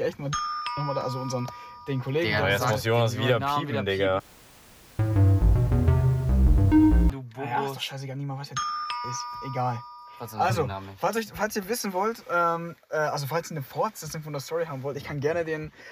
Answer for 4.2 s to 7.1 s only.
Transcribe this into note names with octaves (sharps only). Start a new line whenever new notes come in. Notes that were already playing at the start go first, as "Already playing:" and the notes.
A2
G2
A1
B2
E2
C3
C2
F1
G2
D#4
A#1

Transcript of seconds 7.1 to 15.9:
du ja, ist doch scheißegal, niemand weiß, wer ist. Egal. Also, falls, euch, falls ihr wissen wollt, ähm, äh, also falls ihr eine Fortsetzung von der Story haben wollt, ich kann gerne den,